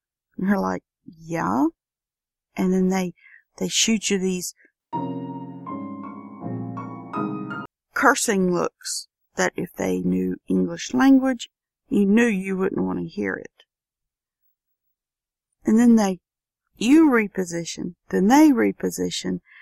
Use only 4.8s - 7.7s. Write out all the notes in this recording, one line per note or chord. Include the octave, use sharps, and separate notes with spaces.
C3 F3 A#3 C#4 A#5
G#2 G3 C#4 C6
C#6
C2 A#2 F3 G#3 C4
C#6
C2 C3 D#3 G#3 D#6
F6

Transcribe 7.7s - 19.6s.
cursing looks that if they knew English language, you knew you wouldn't want to hear it. And then they, you reposition, then they reposition,